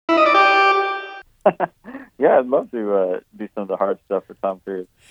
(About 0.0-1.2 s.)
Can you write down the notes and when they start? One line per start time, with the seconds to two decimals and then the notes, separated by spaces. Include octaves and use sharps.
0.09 E4
0.17 D#5
0.26 D5
0.34 G4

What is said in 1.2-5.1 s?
Yeah, I'd love to uh, do some of the hard stuff for Tom Cruise.